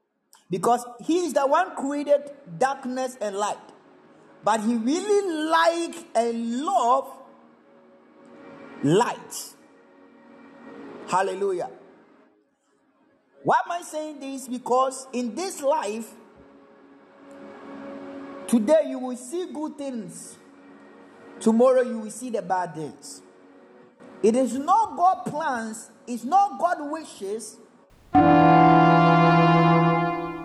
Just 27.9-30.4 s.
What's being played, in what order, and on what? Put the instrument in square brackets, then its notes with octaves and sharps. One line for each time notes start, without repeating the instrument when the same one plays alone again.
[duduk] E3 [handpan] D4 E4 [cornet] F4 [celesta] F#5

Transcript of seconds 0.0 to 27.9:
Because he is the one created darkness and light. But he really like and love light. Hallelujah. Why am I saying this? Because in this life, today you will see good things, tomorrow you will see the bad things. It is not God plans, it's not God wishes